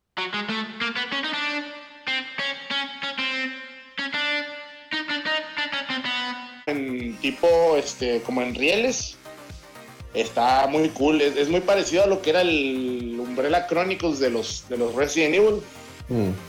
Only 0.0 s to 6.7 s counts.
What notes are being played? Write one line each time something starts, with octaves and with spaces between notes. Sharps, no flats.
F#3
G#3
A3
A#3
B3
C#4
D#4
D4
C4
C#4
C#4
C#4
C4
C#4
D4
D#4
D4
D#4
D4
C#4
C4
B3